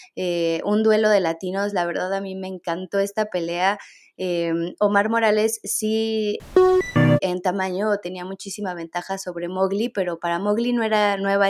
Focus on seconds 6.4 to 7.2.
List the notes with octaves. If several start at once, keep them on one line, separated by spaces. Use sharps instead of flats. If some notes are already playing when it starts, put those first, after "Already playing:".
F#4
B6
B2 D#3 D5